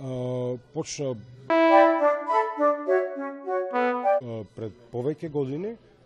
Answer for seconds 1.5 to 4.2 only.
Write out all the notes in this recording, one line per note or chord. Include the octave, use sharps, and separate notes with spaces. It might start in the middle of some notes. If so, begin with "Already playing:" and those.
Already playing: E4
D5 G5 B5
D4
A4 E5 B5
D4
F#4 C#5 E5
C#4
F#4 C#5
B3 A4
D5 G5